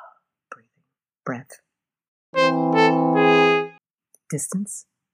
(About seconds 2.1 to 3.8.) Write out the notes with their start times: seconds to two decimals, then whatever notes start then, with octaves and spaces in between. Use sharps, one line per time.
2.34 E3 C4 C5
2.75 A4
3.15 G#4